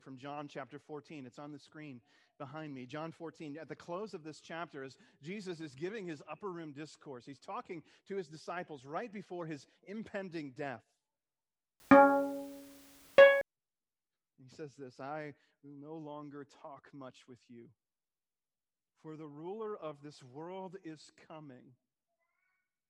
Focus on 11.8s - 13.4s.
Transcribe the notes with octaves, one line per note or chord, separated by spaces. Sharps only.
C#4
C#5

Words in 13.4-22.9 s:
He says this I will no longer talk much with you, for the ruler of this world is coming.